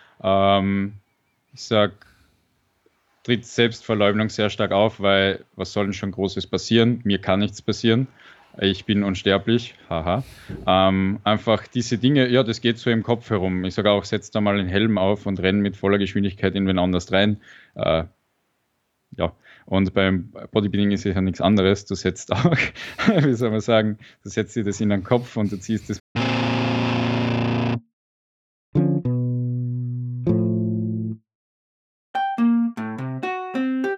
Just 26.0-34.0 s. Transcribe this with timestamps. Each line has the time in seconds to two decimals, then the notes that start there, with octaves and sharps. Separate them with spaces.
26.16 A#2 C4
28.75 D3 F3 C#4
29.05 B2
30.27 A2 F3
32.15 G5
32.38 A#3
32.77 A2
32.98 C3
33.23 F#4
33.55 C4
33.84 G4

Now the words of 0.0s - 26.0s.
Ähm, ich sag, tritt Selbstverleugnung sehr stark auf, weil was soll denn schon Großes passieren? Mir kann nichts passieren. Ich bin unsterblich, haha. Ähm, einfach diese Dinge, ja, das geht so im Kopf herum. Ich sage auch, setz da mal einen Helm auf und renn mit voller Geschwindigkeit in wen anders rein. Äh, ja, und beim Bodybuilding ist ja nichts anderes. Du setzt auch, wie soll man sagen, du setzt dir das in den Kopf und du ziehst das